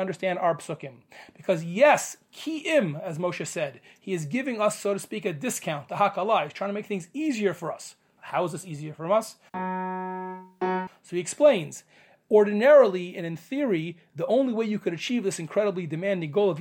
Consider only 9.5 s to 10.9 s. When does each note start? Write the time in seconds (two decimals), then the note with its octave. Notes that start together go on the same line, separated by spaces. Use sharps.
9.54 F#3 F#4
10.61 F#3 F#4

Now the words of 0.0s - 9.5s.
understand our psukim. Because yes, ki'im, as Moshe said, he is giving us, so to speak, a discount, the hakalah. He's trying to make things easier for us. How is this easier for us?